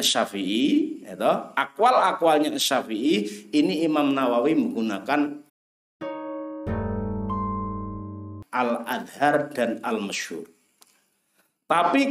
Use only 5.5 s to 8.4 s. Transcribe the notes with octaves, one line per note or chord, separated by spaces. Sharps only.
D#4 C#5
E1 G2 A3 D#4
C6